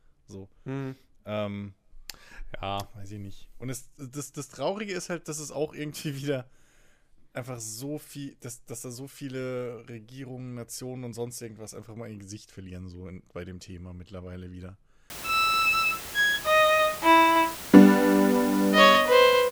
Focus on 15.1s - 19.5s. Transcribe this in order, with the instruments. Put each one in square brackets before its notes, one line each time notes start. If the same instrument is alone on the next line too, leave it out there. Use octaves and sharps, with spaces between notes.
[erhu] E6
G#6
D#5
E4
[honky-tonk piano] G3 B3 D4
[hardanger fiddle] C#5 D#5
B4 C5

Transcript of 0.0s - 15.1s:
So. Hm. Ähm, Ja. weiß ich nicht. Und es, das, das Traurige ist halt, dass es auch irgendwie wieder einfach so viel, dass, dass da so viele Regierungen, Nationen und sonst irgendwas einfach mal ihr Gesicht verlieren, so in, bei dem Thema mittlerweile wieder.